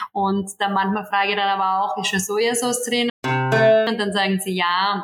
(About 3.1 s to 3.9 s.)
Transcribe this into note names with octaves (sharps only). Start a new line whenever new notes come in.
C3
A3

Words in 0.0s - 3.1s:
Und dann manchmal frage ich dann aber auch, ist schon Sojasauce drin?